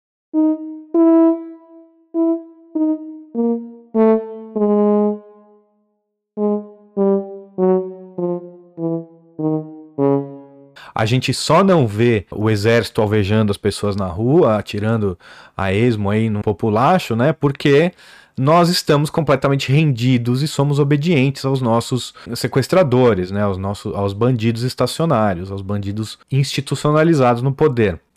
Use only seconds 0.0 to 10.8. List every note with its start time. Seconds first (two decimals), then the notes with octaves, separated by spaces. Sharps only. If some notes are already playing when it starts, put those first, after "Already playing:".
0.34 D#4
0.95 E4
2.15 E4
2.75 D#4
3.35 A#3
3.96 A3
4.57 G#3
6.38 G#3
6.98 G3
7.58 F#3
8.18 F3
8.78 E3
9.39 D#3
9.99 C#3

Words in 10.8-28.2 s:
A gente só não vê o exército alvejando as pessoas na rua, atirando a esmo aí no populacho, né? Porque nós estamos completamente rendidos e somos obedientes aos nossos sequestradores, né? Aos nossos aos bandidos estacionários, aos bandidos institucionalizados no poder.